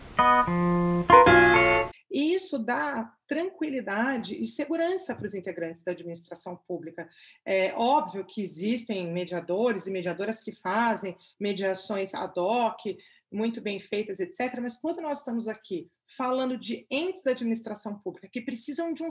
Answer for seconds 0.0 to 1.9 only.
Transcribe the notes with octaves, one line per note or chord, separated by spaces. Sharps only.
B3 D#5
F3
F4 A#4 B4 C6
B1 F4 G#5
A4 C#5